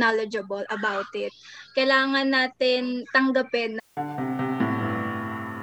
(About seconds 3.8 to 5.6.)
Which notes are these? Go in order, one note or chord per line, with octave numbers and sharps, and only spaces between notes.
D3
C3
C3
A2
G2